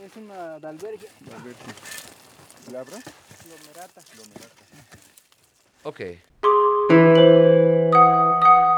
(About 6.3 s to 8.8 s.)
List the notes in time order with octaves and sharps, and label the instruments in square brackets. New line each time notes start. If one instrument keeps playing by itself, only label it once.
[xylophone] G#4 C6 D6
[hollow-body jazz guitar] E3
[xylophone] C5 F#7
F#5 D#6
F#5 D#6